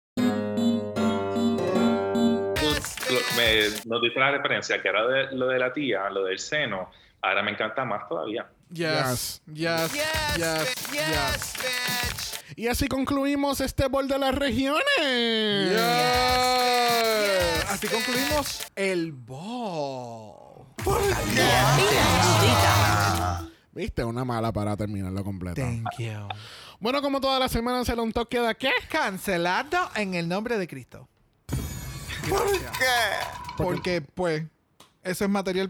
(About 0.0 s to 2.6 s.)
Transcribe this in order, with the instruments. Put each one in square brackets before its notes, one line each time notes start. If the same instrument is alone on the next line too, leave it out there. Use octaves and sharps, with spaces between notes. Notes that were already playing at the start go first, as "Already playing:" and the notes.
[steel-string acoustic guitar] G#2 G#3 [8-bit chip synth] B3
[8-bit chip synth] A#3
[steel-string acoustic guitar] G2 G3 [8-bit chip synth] A3
[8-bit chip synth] A#3
[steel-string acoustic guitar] F3
F#3
[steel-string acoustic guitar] G2 G3 [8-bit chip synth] A#3
[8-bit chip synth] A#3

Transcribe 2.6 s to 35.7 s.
tú lo- me, nos diste la referencia, que era de, lo de la tía, lo del seno, ahora me encanta más todavía. Yes, yes, yes, yes. Y así concluimos este bol de las regiones. Yes. Así concluimos el ball. Viste, una mala para terminarlo completo. Thank you. Bueno, como todas las semanas se un toque de qué? Cancelado en el nombre de Cristo. ¿Por qué? Porque, pues, eso es material